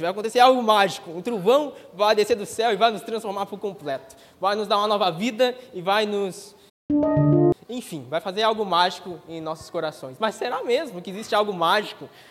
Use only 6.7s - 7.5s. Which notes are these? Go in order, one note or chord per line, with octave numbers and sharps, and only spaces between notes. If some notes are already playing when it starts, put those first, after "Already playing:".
D4
D#5
D3
F4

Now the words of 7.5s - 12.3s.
Enfim, vai fazer algo mágico em nossos corações. Mas será mesmo que existe algo mágico